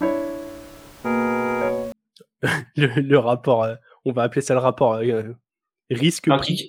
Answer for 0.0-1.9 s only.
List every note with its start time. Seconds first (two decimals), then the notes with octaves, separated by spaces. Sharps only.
0.01 D4 E4 C#5
1.04 B2 A#3 G#4 A#4
1.61 C#5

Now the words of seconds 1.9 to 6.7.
le, rapport, euh, on va appeler ça le rapport euh, risque